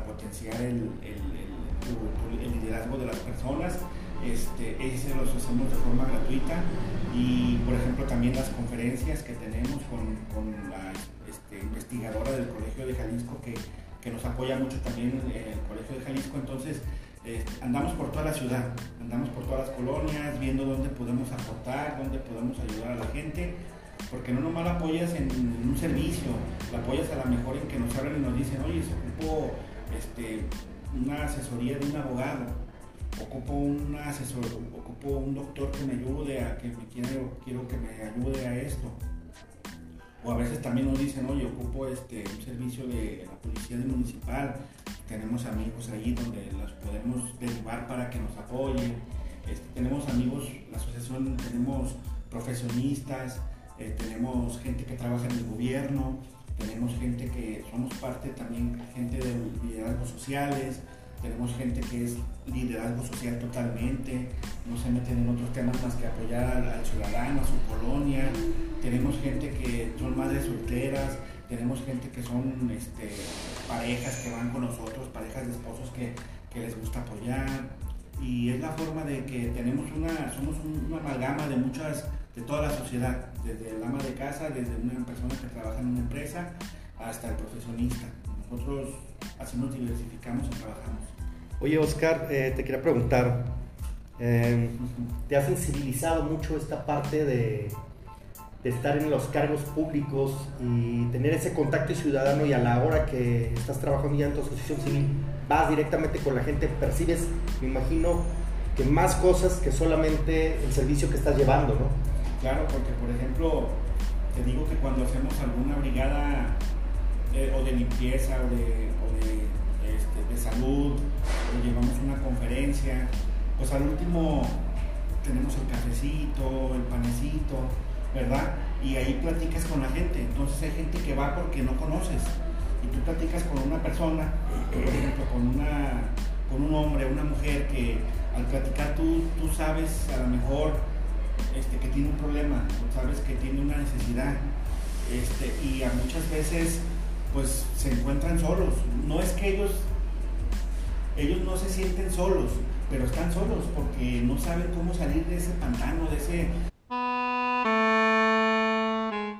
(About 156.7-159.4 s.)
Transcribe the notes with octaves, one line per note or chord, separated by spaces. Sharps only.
B3
A3
G#3